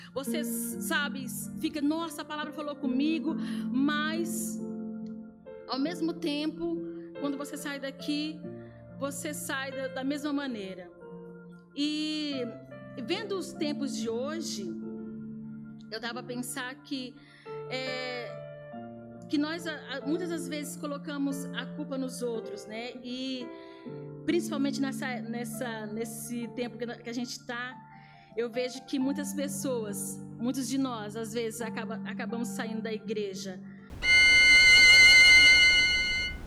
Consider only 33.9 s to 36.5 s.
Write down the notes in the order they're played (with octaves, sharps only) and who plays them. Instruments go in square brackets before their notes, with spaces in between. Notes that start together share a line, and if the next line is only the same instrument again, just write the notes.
[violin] F#6 C7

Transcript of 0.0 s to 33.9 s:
você sabe, fica, nossa, a palavra falou comigo, mas ao mesmo tempo, quando você sai daqui, você sai da, da mesma maneira. E vendo os tempos de hoje, eu dava a pensar que é, que nós muitas das vezes colocamos a culpa nos outros, né? E principalmente nessa, nessa, nesse tempo que a gente está, eu vejo que muitas pessoas, muitos de nós, às vezes acaba, acabamos saindo da igreja